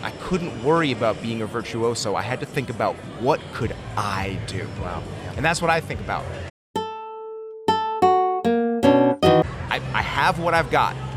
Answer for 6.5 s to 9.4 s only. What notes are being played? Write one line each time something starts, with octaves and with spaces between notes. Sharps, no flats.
A4
A4
F#4
A#3
B2 C#4 D4
D#3 E3 F#4 D#5